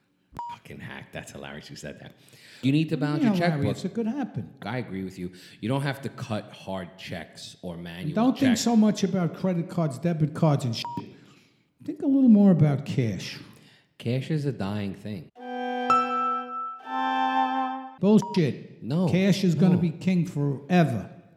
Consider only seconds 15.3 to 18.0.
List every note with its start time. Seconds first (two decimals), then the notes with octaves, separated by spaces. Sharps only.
15.42 B3 G5
15.90 E6
16.86 C4 G5 A5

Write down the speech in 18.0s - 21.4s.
Bullshit. No, Cash is going to no. be king forever.